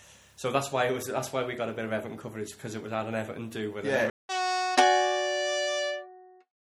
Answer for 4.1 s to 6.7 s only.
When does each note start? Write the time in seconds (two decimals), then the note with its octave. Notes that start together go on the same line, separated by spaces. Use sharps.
4.30 F#4
4.78 F#4 D5 G#5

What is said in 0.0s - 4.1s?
So that's why it was. That's why we got a bit of Everton coverage because it was at an Everton do with Yeah.